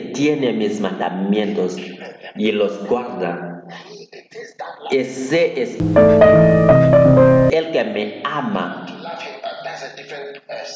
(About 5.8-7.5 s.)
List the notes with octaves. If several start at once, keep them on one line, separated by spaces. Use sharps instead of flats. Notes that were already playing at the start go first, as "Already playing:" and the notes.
Already playing: G#2 E3
A3 D5
D#5
E3
C3 D#5
D5
C3
C5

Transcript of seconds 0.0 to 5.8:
tiene mis mandamientos y los guarda, ese es